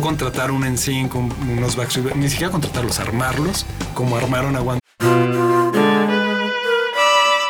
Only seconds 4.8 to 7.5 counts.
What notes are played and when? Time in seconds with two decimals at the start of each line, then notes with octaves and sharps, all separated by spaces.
5.02 B2 F4
5.33 F4
5.73 D3 G#3
6.09 B4
6.65 A#4
6.95 D5 B5 D6 E6